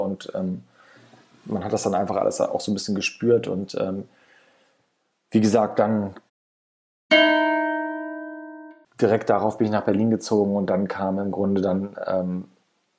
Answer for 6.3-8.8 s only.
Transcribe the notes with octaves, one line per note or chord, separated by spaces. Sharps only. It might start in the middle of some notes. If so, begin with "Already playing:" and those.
D#4 E4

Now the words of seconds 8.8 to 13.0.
direkt darauf bin ich nach Berlin gezogen und dann kam im Grunde dann ähm,